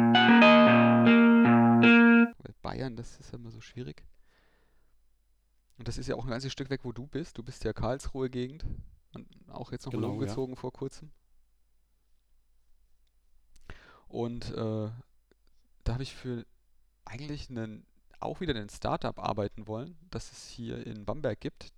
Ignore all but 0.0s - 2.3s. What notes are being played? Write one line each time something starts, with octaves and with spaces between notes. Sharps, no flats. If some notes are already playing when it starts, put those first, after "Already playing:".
Already playing: A#2
F#5
A#3
D#5
A#2
A#3
A#2
A#3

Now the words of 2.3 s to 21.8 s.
Weil Bayern, das ist ja immer so schwierig. Und das ist ja auch ein ganzes Stück weg, wo du bist. Du bist ja Karlsruhe Gegend und auch jetzt nochmal genau, umgezogen ja. vor kurzem. Und äh, da habe ich für eigentlich einen, auch wieder ein Startup arbeiten wollen, das es hier in Bamberg gibt.